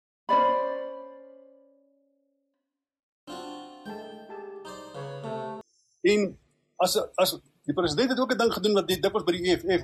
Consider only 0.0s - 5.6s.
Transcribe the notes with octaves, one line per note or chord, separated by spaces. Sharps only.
C#4 C5 D5 B5
C4 D4 F4 F#4
G#3 A3 G5 A5
G4 G#4 A5
D#4 C5 D5
C#3 B4 C#5
C3 A3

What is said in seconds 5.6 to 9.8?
En as as die president het ook 'n ding gedoen wat dit dikwels by die EFF